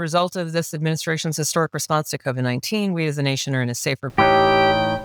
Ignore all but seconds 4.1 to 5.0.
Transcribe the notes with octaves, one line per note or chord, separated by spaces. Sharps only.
A2 E3 D#4 G4 C#5 G5